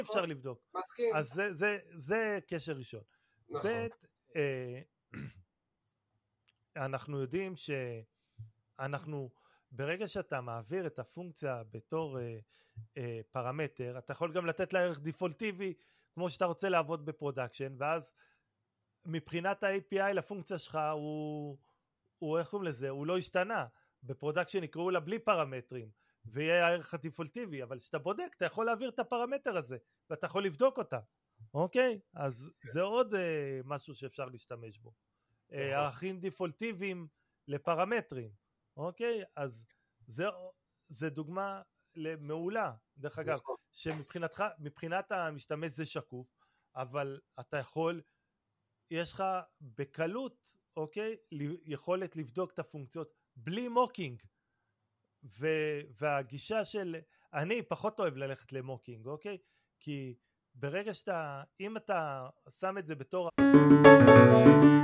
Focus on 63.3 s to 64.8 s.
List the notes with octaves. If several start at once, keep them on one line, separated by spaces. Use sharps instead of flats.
C#4
D3
D3
C#4 A4 C#5
B2
A4 C#5
B2
A3
D3
D4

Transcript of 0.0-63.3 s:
אפשר לבדוק. מסכים, אז זה, זה, זה קשר ראשון. נכון. ב', אה, אנחנו יודעים שאנחנו, ברגע שאתה מעביר את הפונקציה בתור אה, אה, פרמטר, אתה יכול גם לתת לה ערך default-יבי, כמו שאתה רוצה לעבוד ב-production, ואז מבחינת ה-API לפונקציה שלך הוא, הוא איך קוראים לזה? הוא לא השתנה. ב-production יקראו לה בלי פרמטרים, ויהיה הערך ה-default-יבי, אבל כשאתה בודק, אתה יכול להעביר את הפרמטר הזה, ואתה יכול לבדוק אותה. אוקיי? אז זה עוד אה, משהו שאפשר להשתמש בו. אה, נכון. ערכים דיפולטיביים לפרמטרים, אוקיי? אז זה, זה דוגמה מעולה, דרך אגב, נכון. שמבחינתך, מבחינת המשתמש זה שקוף, אבל אתה יכול, יש לך בקלות, אוקיי, יכולת לבדוק את הפונקציות בלי מוקינג. ו, והגישה של, אני פחות אוהב ללכת למוקינג, אוקיי? כי ברגע שאתה, אם אתה שם את זה בתור